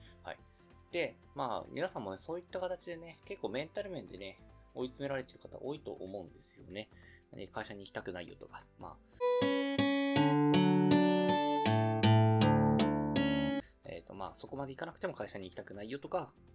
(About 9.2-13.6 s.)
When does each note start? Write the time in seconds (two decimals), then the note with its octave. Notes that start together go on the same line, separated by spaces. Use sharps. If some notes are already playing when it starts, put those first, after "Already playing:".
Already playing: B4
9.42 C#4
9.78 C#4
10.16 D3
10.54 F#3
10.91 D4
11.29 A4
11.66 A2
12.03 A2
12.41 D2
12.79 D2
13.16 C#4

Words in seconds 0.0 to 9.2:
はい。で、まあ、皆さんもね、そういった形でね、結構メンタル面でね、追い詰められてる方多いと思うんですよね。会社に行きたくないよとか、まあ、